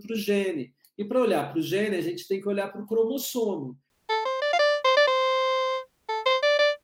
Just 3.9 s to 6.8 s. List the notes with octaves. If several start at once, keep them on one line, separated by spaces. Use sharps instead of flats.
A4
C5
D5
F5
D5
C5
D5
C5
A4
C5
D5
D5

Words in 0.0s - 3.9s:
para o gene. E para olhar para o gene, a gente tem que olhar para o cromossomo.